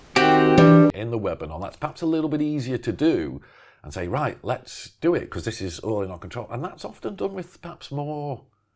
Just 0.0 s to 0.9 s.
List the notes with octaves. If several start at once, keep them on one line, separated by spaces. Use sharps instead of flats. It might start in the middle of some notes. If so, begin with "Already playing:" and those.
D#3 C4 F#4 G4 G5
E3 G3 D4